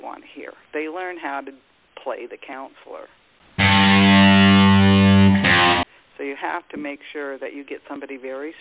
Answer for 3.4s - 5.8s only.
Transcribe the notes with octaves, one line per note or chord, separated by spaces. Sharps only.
G2
F2